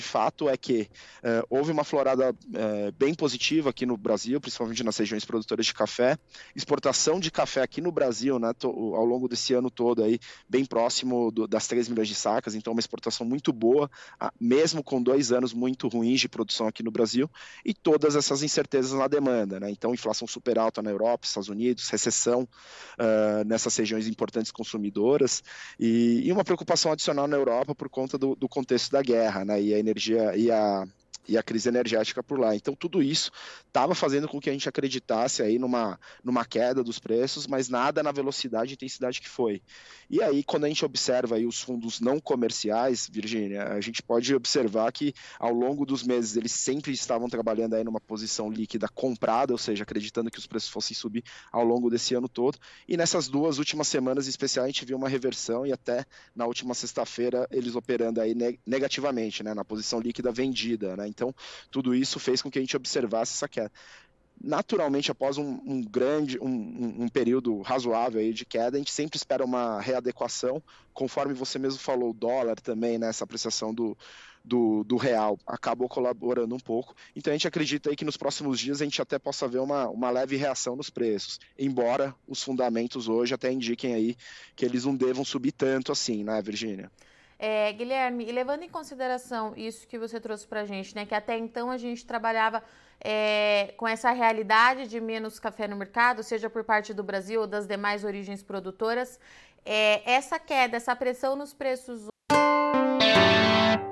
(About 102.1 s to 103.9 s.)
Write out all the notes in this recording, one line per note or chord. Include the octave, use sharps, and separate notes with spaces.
D4 C5
C4
A3
F#2 A2 G4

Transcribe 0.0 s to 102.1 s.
fato é que uh, houve uma florada uh, bem positiva aqui no Brasil, principalmente nas regiões produtoras de café, exportação de café aqui no Brasil, né, ao longo desse ano todo aí, bem próximo do, das 3 milhões de sacas, então uma exportação muito boa, mesmo com dois anos muito ruins de produção aqui no Brasil, e todas essas incertezas incertezas na demanda, né? Então, inflação super alta na Europa, Estados Unidos, recessão uh, nessas regiões importantes consumidoras e, e, uma preocupação adicional na Europa por conta do, do contexto da guerra, né? E a energia e a e a crise energética por lá. Então tudo isso estava fazendo com que a gente acreditasse aí numa, numa queda dos preços, mas nada na velocidade e intensidade que foi. E aí quando a gente observa aí os fundos não comerciais, Virgínia, a gente pode observar que ao longo dos meses eles sempre estavam trabalhando aí numa posição líquida comprada, ou seja, acreditando que os preços fossem subir ao longo desse ano todo. E nessas duas últimas semanas em especial a gente viu uma reversão e até na última sexta-feira eles operando aí negativamente, né, na posição líquida vendida, né? Então, tudo isso fez com que a gente observasse essa queda naturalmente, após um, um grande, um, um, período razoável aí de queda, a gente sempre espera uma readequação, conforme você mesmo falou, o dólar também, né, essa apreciação do, do, do, real acabou colaborando um pouco. Então a gente acredita aí que nos próximos dias a gente até possa ver uma, uma leve reação nos preços, embora os fundamentos hoje até indiquem aí que eles não devam subir tanto assim, né, Virgínia? É, Guilherme, e levando em consideração isso que você trouxe para a gente, né, que até então a gente trabalhava é, com essa realidade de menos café no mercado, seja por parte do Brasil ou das demais origens produtoras, é, essa queda, essa pressão nos preços